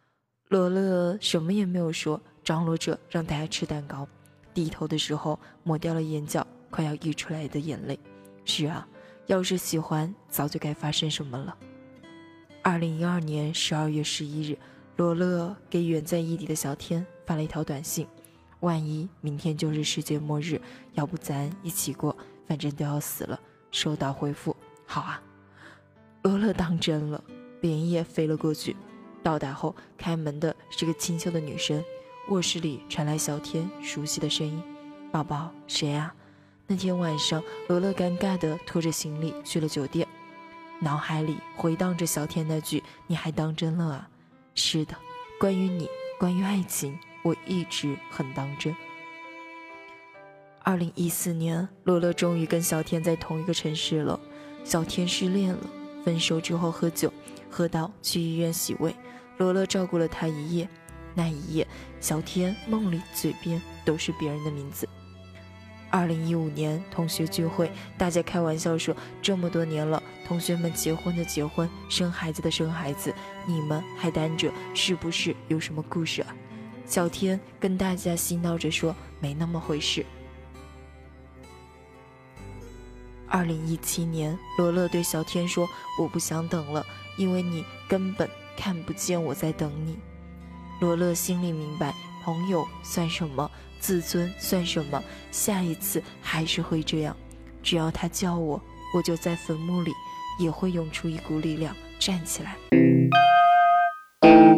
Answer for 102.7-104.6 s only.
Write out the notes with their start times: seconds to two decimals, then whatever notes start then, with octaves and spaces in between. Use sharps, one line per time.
102.72 C3 E3
103.12 F5 D#6 G6
104.23 E3 A3 D#4 G5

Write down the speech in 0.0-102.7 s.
罗乐什么也没有说，张罗着让大家吃蛋糕，低头的时候抹掉了眼角快要溢出来的眼泪。是啊，要是喜欢，早就该发生什么了。二零一二年十二月十一日，罗乐给远在异地的小天发了一条短信：“万一明天就是世界末日，要不咱一起过，反正都要死了。”收到回复：“好啊。”罗乐当真了。连夜飞了过去，到达后开门的是个清秀的女生，卧室里传来小天熟悉的声音：“宝宝，谁啊？”那天晚上，罗乐尴尬地拖着行李去了酒店，脑海里回荡着小天那句：“你还当真了啊？”是的，关于你，关于爱情，我一直很当真。二零一四年，罗乐终于跟小天在同一个城市了。小天失恋了，分手之后喝酒。喝到去医院洗胃，罗乐照顾了他一夜。那一夜，小天梦里嘴边都是别人的名字。二零一五年同学聚会，大家开玩笑说：“这么多年了，同学们结婚的结婚，生孩子的生孩子，你们还单着，是不是有什么故事啊？”小天跟大家嬉闹着说：“没那么回事。”二零一七年，罗乐对小天说：“我不想等了。”因为你根本看不见我在等你，罗乐心里明白，朋友算什么，自尊算什么，下一次还是会这样。只要他叫我，我就在坟墓里也会涌出一股力量，站起来